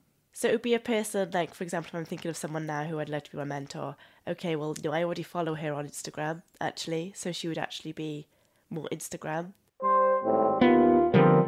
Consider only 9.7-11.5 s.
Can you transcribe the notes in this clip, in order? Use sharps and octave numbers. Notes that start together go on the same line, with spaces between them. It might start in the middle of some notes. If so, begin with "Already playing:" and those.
G3 C5
G#1 A2 G3 C4
D#2 B3 F4
D3 F3 G3 B3 C4 A#4